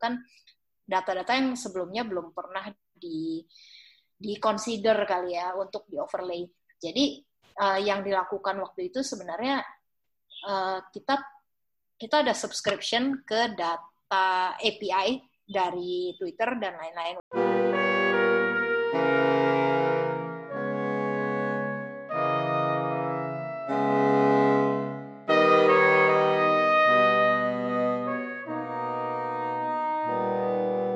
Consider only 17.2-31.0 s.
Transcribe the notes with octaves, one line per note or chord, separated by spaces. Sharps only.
A#2 G3 B3 B4
C#5
A#4
A#4
C#3 E3 A#3
C#3 G#3 B3 C#5
C#3 E3 A#3 D#5
E5
C#3 G#3 B3
D#3 G3 B3 D#5
C#5
D#5
B2 G3 B3
D#5
C#5
B2 A#3 D#4
A#2 G3 B3